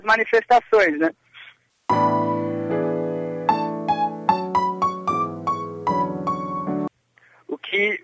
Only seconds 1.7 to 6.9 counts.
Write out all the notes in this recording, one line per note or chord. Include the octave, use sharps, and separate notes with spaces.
A2 E3 B3 D4 B5
E3 B3 D4 G#4 B4
E3 A3 D4 A5
G#5
F#3 C#4 F#4 A5
B5
C#6
G#2 E3 G#3 B3 D6
C#6
E2 D3 F#3 C#4 B5
C#6
D3 F#3 A3 D4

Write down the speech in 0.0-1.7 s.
manifestações, né?